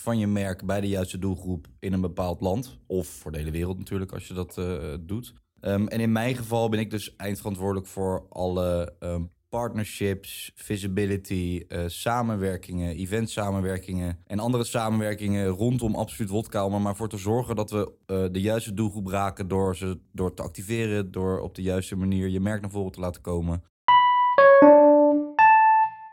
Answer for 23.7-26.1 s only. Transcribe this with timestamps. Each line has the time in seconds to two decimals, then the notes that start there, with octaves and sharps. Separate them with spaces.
23.88 B5
24.38 C#5
24.62 D4
25.39 A5